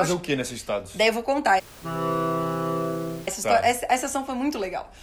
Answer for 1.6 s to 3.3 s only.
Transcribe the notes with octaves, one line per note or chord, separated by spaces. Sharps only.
C3 E3